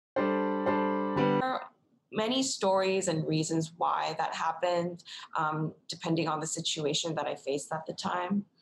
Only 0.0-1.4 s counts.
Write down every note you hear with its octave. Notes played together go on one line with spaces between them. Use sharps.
G3 D4 A4 C5
G3 D4 A4 C5
D3 G3 B3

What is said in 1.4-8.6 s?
Are, many stories and reasons why that happened, um, depending on the situation that I faced at the time.